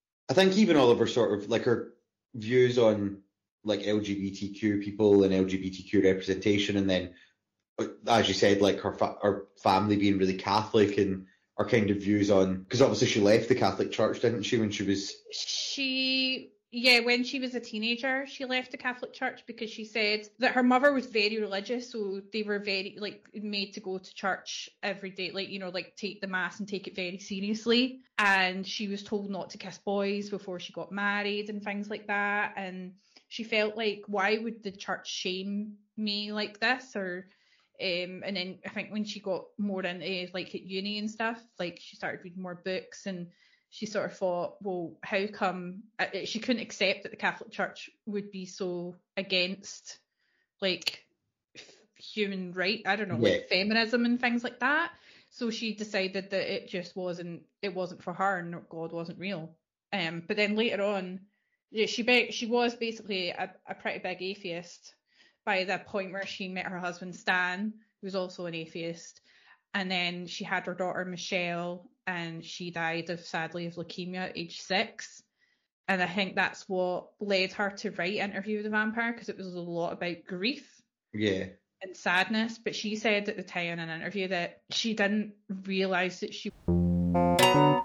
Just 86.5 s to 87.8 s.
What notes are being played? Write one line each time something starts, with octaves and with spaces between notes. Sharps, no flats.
F2
F3
F#3 B3 A#5
D3 F#3